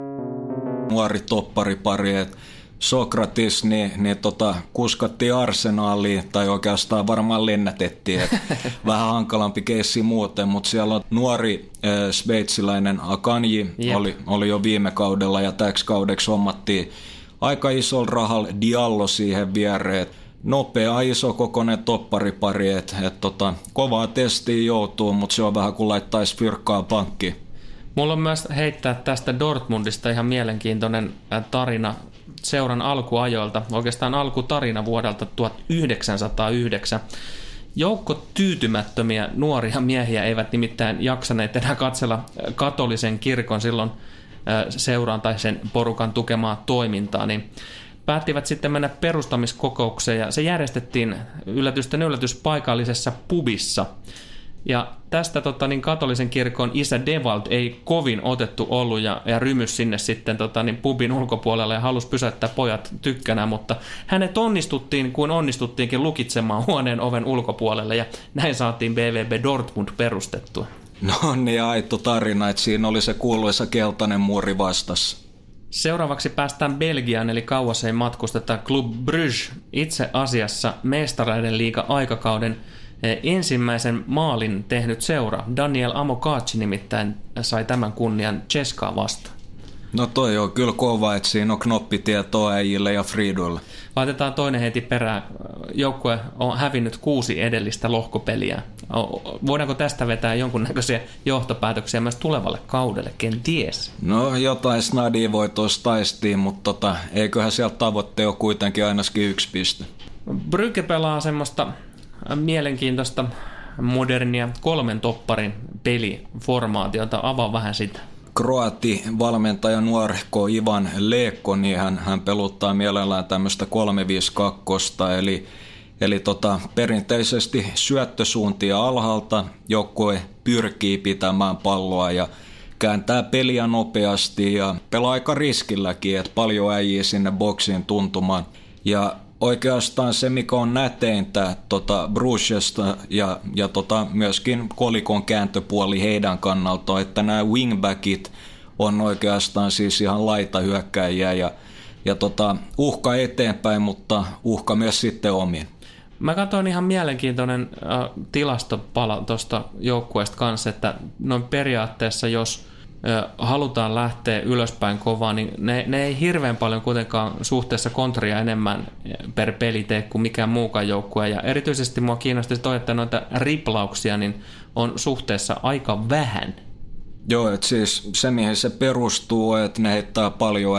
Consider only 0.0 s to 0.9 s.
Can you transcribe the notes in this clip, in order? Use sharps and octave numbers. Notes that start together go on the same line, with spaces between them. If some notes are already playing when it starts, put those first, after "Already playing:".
Already playing: C#3
B2
C3
B2